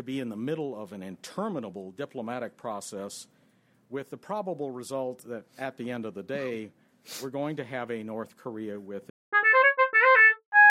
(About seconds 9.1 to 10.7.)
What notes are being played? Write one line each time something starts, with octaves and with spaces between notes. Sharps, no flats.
G#4
A4
C5
C#5
C5
A4
C5
A4
G#5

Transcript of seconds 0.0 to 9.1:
be in the middle of an interminable diplomatic process with the probable result that at the end of the day, we're going to have a North Korea with